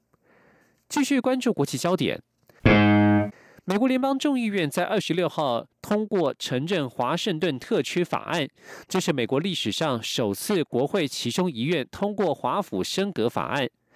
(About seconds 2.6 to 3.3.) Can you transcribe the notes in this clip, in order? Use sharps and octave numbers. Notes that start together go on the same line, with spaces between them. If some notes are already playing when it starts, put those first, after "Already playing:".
G#2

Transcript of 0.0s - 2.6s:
继续关注国际焦点。